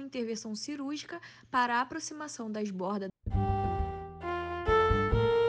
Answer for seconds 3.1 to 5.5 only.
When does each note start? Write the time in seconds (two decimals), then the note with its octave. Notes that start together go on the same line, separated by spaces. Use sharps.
3.26 A2
3.34 G2 G4
3.48 G2
3.64 F2
3.79 E2
4.23 F4
4.67 F2 A4
4.90 G2
5.12 A2 A#4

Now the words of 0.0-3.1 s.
intervenção cirúrgica para a aproximação das bordas